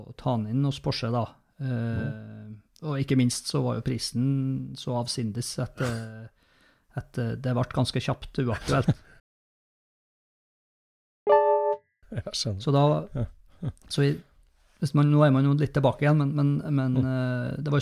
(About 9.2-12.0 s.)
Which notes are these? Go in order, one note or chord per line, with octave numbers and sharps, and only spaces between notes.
G#4 D5 A5